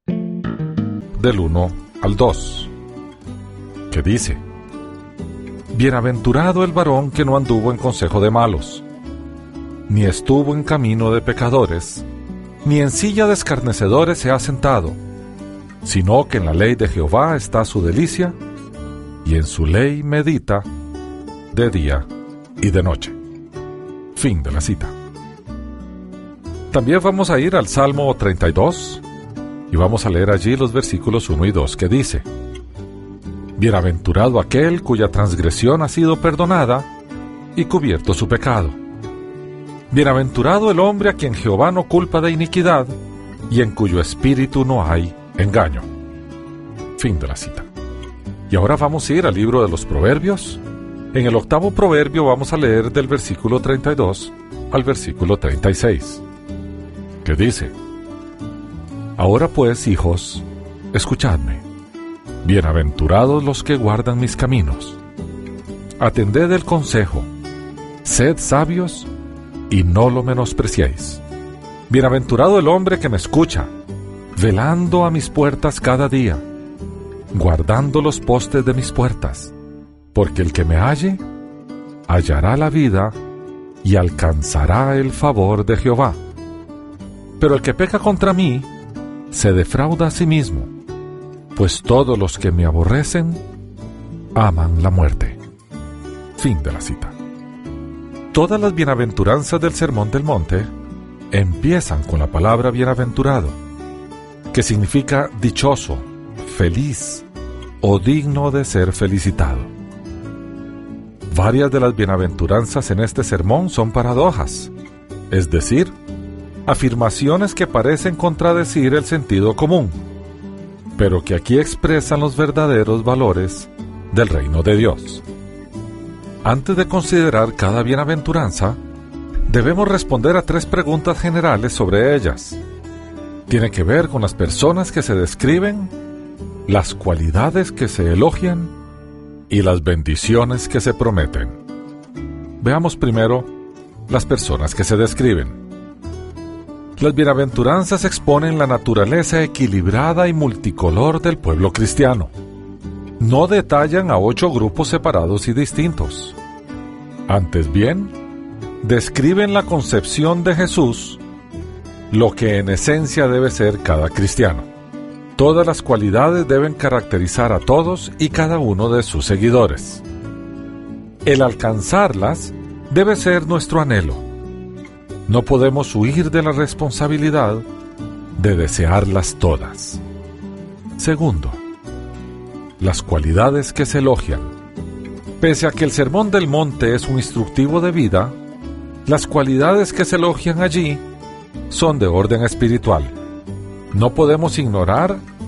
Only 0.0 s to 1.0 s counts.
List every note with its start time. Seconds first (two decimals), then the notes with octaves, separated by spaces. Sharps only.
0.08 F3 F#3 A3
0.44 A1
0.59 D#3
0.77 G#2 A#3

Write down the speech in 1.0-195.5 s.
del 1 al 2, dice, Bienaventurado el varón que no anduvo en consejo de malos, ni estuvo en camino de pecadores, ni en silla de escarnecedores se ha sentado, sino que en la ley de Jehová está su delicia, y en su ley medita de día y de noche. Fin de la cita. También vamos a ir al Salmo 32 y vamos a leer allí los versículos 1 y 2 que dice, Bienaventurado aquel cuya transgresión ha sido perdonada y cubierto su pecado. Bienaventurado el hombre a quien Jehová no culpa de iniquidad y en cuyo espíritu no hay engaño. Fin de la cita. Y ahora vamos a ir al libro de los Proverbios. En el octavo proverbio vamos a leer del versículo 32 al versículo 36, que dice, Ahora pues, hijos, escuchadme. Bienaventurados los que guardan mis caminos. Atended el consejo. Sed sabios y no lo menospreciéis. Bienaventurado el hombre que me escucha, velando a mis puertas cada día, guardando los postes de mis puertas, porque el que me halle, hallará la vida y alcanzará el favor de Jehová. Pero el que peca contra mí, se defrauda a sí mismo, pues todos los que me aborrecen aman la muerte. Fin de la cita. Todas las bienaventuranzas del Sermón del Monte empiezan con la palabra bienaventurado, que significa dichoso, feliz o digno de ser felicitado. Varias de las bienaventuranzas en este sermón son paradojas, es decir, afirmaciones que parecen contradecir el sentido común, pero que aquí expresan los verdaderos valores del reino de Dios. Antes de considerar cada bienaventuranza, debemos responder a tres preguntas generales sobre ellas. Tiene que ver con las personas que se describen, las cualidades que se elogian y las bendiciones que se prometen. Veamos primero las personas que se describen. Las bienaventuranzas exponen la naturaleza equilibrada y multicolor del pueblo cristiano. No detallan a ocho grupos separados y distintos. Antes bien, describen la concepción de Jesús, lo que en esencia debe ser cada cristiano. Todas las cualidades deben caracterizar a todos y cada uno de sus seguidores. El alcanzarlas debe ser nuestro anhelo no podemos huir de la responsabilidad de desearlas todas. Segundo, las cualidades que se elogian. Pese a que el Sermón del Monte es un instructivo de vida, las cualidades que se elogian allí son de orden espiritual. No podemos ignorar